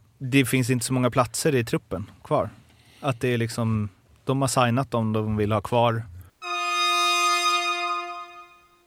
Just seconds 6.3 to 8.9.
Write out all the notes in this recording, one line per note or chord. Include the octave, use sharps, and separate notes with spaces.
F4 D#6